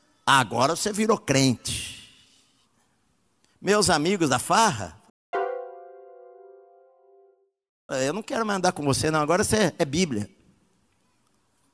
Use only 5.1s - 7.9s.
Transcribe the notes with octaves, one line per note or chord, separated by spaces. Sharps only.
F#4 G4 B4 C5 F5